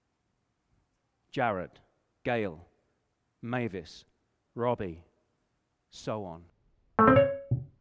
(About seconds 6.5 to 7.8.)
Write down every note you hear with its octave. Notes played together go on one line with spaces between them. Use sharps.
A3
C4
C#5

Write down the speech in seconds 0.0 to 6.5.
Jared, Gail, Mavis, Robbie, so on.